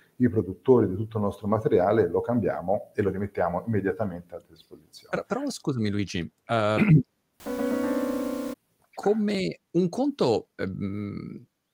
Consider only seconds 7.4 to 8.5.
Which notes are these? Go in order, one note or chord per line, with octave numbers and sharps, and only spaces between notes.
B3 C#4
B3 C#4
C#4 D#4
C4 D4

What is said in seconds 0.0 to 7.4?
i produttori di tutto il nostro materiale, lo cambiamo e lo rimettiamo immediatamente a disposizione. Però, però scusami Luigi, uh,